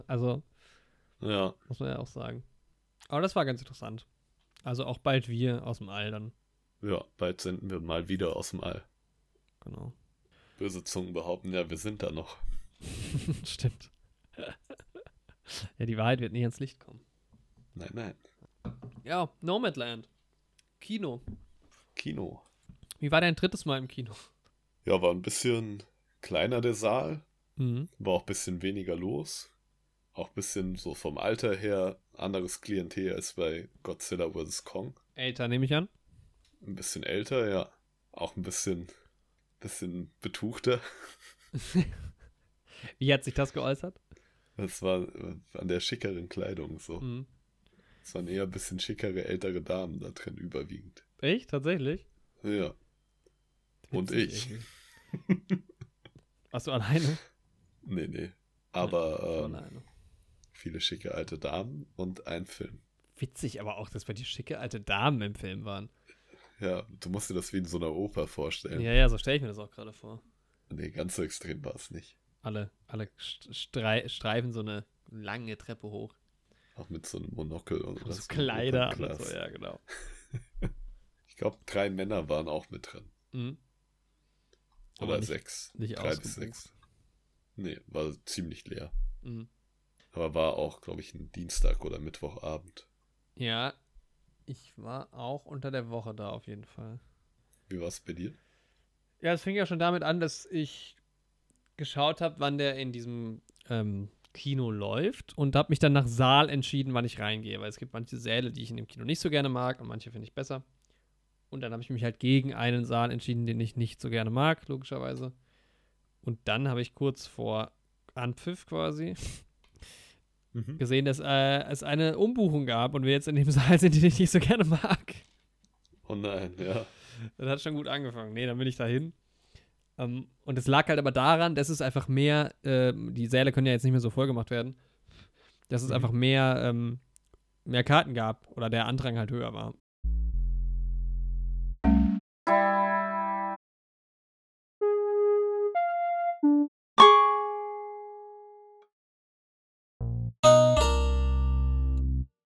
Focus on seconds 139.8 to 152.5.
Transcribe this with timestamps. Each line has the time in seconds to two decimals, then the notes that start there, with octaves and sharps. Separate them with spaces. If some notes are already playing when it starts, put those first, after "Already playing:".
140.04 A1
140.33 F1
141.84 C2 G3 A3 C#4
142.47 G3 E4
144.81 G#4
145.75 F5
146.43 D4
146.98 G#4 C#6 D6
150.01 A#1
150.44 B2 D#4 D#5 F#5
150.77 C2 D4 A#4